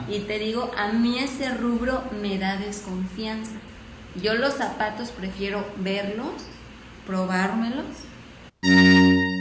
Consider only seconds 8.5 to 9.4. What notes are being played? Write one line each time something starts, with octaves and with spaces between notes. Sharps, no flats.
F#2 A#5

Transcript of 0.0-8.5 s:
Y te digo, a mí ese rubro me da desconfianza. Yo los zapatos prefiero verlos, probármelos,